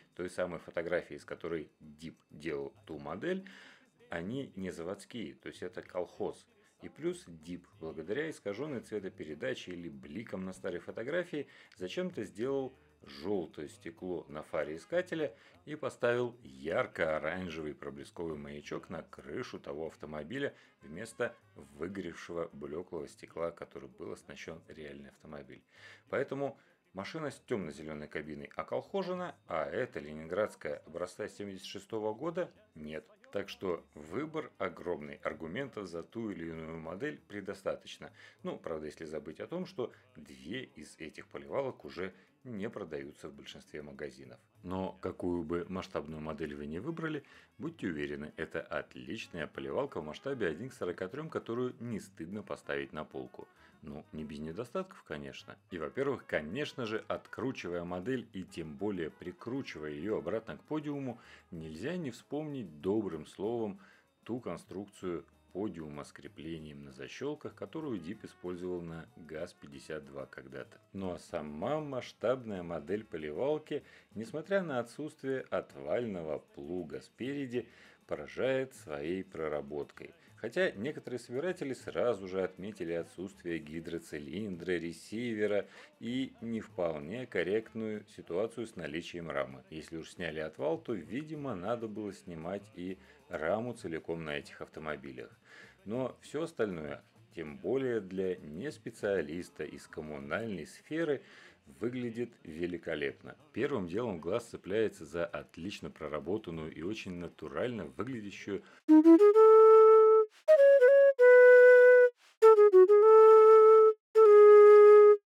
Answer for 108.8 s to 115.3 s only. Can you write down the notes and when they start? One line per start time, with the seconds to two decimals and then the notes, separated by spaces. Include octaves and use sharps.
108.89 D#4
109.04 E4
109.19 G#4
109.34 A4
110.48 D#5
110.58 C#5
110.80 B4
110.88 C#5
111.19 B4
112.42 A4
112.56 G#4
112.73 F#4
112.88 G#4
113.03 A4
114.15 A4
114.26 G#4